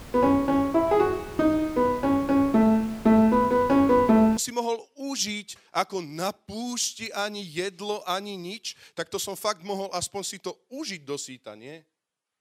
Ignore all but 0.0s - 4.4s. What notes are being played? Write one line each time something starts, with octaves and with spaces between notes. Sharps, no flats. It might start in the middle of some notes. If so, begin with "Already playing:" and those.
B3
C#4
C#4
E4
G#4
F#4
D#4
B3
C#4
C#4
A3
A3
B3
B3
C#4
B3
A3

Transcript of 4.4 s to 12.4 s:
si mohol užiť ako na púšti ani jedlo, ani nič, tak to som fakt mohol aspoň si to užiť do síta, nie?